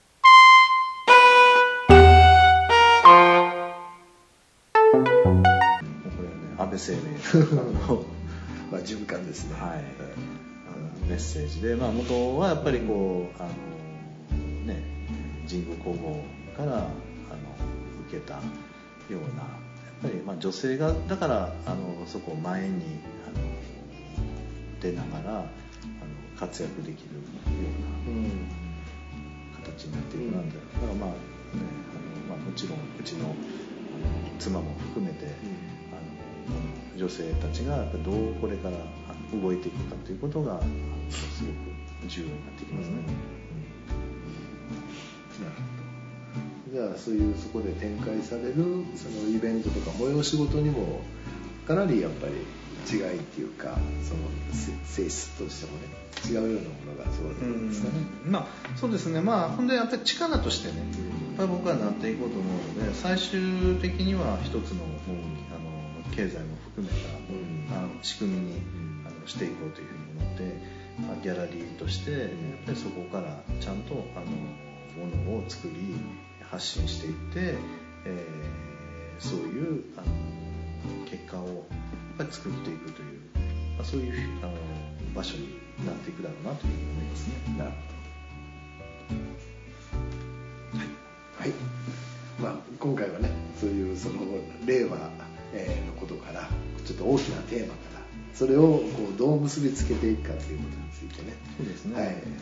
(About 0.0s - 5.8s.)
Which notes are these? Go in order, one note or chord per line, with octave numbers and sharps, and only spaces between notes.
C6
B4
E2 G4 F#5 E7
A#4
F3 C6
A4
C3
B4
F#2
F#5
A#5